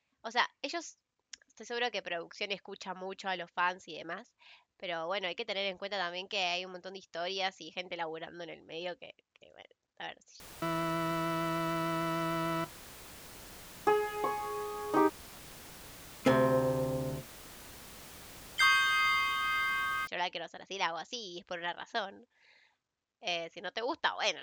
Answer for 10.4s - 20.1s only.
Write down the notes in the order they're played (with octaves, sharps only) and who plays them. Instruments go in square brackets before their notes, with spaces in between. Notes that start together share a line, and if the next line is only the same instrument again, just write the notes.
[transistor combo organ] E3 E4
[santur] G#4
C#6
D#4 G4
[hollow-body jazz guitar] D2 C3 C4
[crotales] C#6 D#6 G6 C7 G7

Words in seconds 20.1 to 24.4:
yo la quiero hacer así, la hago así y es por una razón. Eh, si no te gusta, bueno,